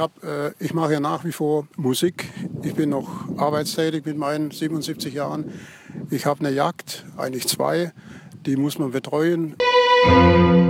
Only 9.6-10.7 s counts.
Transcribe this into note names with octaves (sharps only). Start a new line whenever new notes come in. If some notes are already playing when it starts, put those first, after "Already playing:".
Already playing: B4
F2 F3